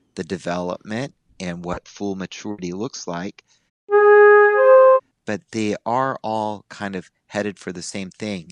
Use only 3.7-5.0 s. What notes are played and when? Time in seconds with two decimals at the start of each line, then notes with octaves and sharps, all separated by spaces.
3.91 G#4
4.56 C5